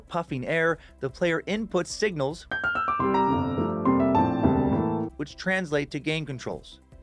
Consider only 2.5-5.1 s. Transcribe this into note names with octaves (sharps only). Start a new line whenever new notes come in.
G6
F6
E6
D6
C2 C3 G3 C6
A#5
G1 F2 C3
G2 F3 A3
F2 C3 G3 A#3 C6
E5
A#1 A2 F3 C4 A5
E1 D2 C3 G3 C4
A2 E3 A#3 E4